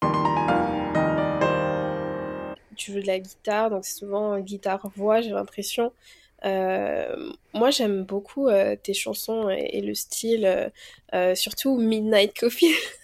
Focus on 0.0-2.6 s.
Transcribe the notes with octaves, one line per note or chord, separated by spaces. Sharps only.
F1 D#2 D#3 G3 C6
C6
A#5
G#5
F1 D#2 D#3 G3 F5
F1 D#2 D#3 G3 D#5
D5
D#3 G3 C5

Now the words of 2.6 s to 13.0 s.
tu joues de la guitare, donc c'est souvent guitare-voix, j'ai l'impression. moi, j'aime beaucoup tes chansons et, le style, surtout Midnight Coffee.